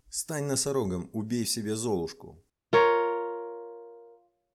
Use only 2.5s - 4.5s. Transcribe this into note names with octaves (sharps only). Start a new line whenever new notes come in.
F4 A#4 C#5